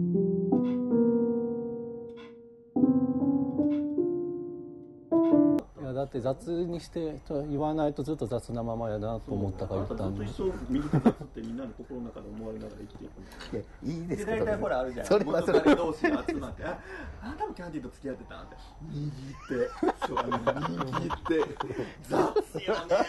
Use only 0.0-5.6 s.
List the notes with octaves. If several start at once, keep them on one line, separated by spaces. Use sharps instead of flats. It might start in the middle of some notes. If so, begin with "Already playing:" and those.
Already playing: F3
G3
B3
A#3
B3
C4
C#4
D4
F4
E4
D4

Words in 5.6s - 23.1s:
た。いやだって雑にしてと言わないとずっと雑なままやなと思ったから言ったんずっと一生右手雑ってみんなの心の中で思われながら生きていくんだよいやいいですけどで大体ほらあるじゃん。それはそれ元彼同士が集まってああなたもキャンディーと付き合ってたんって。右手そうあの右手雑よね。